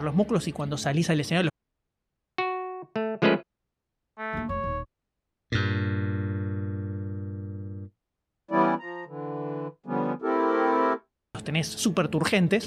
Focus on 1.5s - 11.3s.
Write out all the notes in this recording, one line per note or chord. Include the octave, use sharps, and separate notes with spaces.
F#4
A3
F3 G#3 A3 C#4 G#4 B4
A3
D3 A#3
F1 C#5
D#1
G2 A#2
E3 G3 B3 C#4 E4 D5
F3 A#5
D3 E3
D3 F3 G3 B3 C#4
A3 C4 E4 G4 A4 A#4